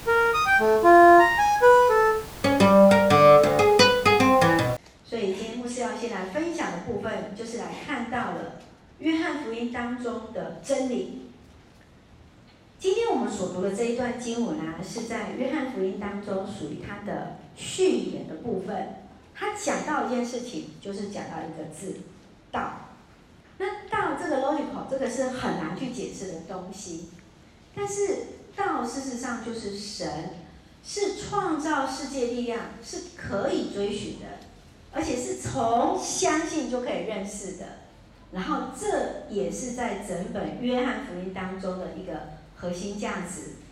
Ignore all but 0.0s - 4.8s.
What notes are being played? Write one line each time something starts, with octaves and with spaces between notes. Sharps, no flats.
A#4
D#6
G5
A3
F4
A#5
G#5
B4
A4
C#4
G3
A#4
D3
D2
G#4
B4
G#4
C4
E3
B2